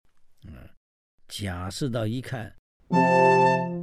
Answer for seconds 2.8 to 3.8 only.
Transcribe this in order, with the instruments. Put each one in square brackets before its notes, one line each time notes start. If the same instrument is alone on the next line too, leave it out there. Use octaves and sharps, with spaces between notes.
[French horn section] C3 [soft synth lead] F3 [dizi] A5